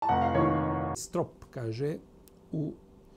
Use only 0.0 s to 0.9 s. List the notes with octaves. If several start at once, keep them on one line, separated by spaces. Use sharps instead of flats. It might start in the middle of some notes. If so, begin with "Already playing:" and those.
A5
F1 F#5
F5
D#2 D#3 C#5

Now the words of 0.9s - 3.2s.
strop, kaže, u